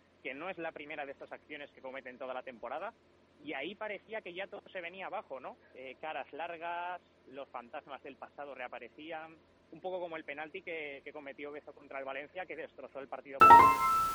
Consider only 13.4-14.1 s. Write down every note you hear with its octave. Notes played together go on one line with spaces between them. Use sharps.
E6
A#5
C6